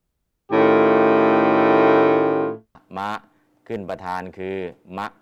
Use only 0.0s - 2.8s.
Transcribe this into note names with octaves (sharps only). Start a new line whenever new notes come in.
A2 D#3 A3 C#4 F4 G4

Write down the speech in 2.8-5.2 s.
มะขึ้นประธานคือมะ